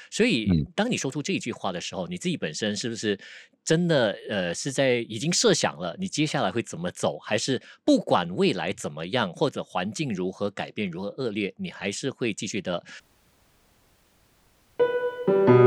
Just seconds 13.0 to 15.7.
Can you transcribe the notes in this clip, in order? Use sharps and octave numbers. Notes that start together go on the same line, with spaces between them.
B4
G3
B2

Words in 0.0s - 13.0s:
所以，当你说出这句话的时候，你自己本身是不是真的呃是在已经设想了你接下来会怎么走，还是不管未来怎么样，或者环境如何改变，如何恶劣，你还是会继续的